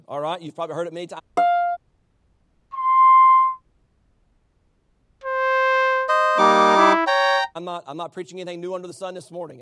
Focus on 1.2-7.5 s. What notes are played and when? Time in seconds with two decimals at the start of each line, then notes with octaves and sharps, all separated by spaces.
1.37 F5
2.74 C6
5.24 C5
6.09 C5 D#5
6.38 G3 A#3 D#4 D6
6.77 E4
7.07 C#5 G5 A#5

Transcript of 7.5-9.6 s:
I'm not, I'm not preaching anything new under the sun this morning.